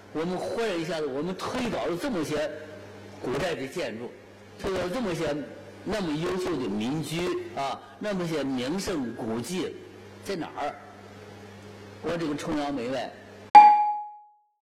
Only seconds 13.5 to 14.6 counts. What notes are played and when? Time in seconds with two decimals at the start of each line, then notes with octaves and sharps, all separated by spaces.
13.55 G#5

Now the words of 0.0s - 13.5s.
我们忽然一下子我们推倒了这么些古代的建筑，推倒了这么些。那么优秀的民居啊，那么些名胜古迹，在哪儿？我这个崇洋媚外